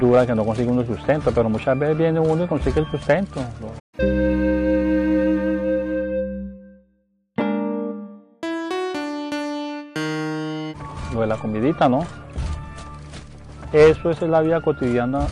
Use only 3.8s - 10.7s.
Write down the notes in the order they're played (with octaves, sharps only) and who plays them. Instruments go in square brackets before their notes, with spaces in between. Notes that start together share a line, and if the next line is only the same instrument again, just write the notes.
[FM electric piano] C2 G3 [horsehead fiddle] D#4 [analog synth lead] C5
[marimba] G#3 [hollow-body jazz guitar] A#3 D4 A#4
[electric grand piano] E4
F#4
D4
D4
D#3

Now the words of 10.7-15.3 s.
lo, de la comidita, ¿no? Eso es la vida cotidiana